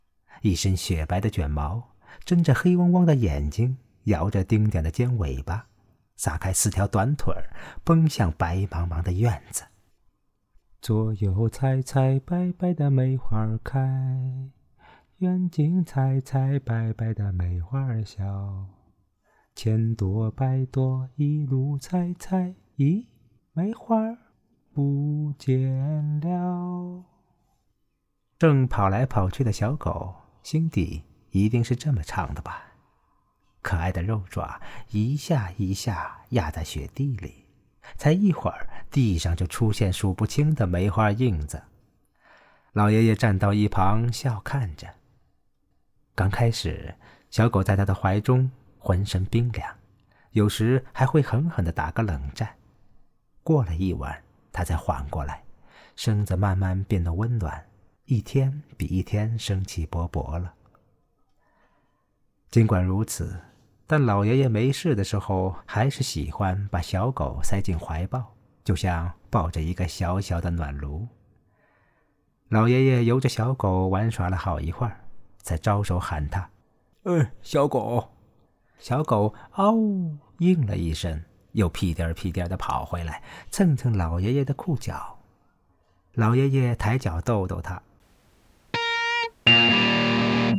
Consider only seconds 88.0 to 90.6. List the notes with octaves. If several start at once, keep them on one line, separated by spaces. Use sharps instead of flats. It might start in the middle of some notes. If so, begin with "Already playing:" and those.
A#4
A#2 F7
A#2 G3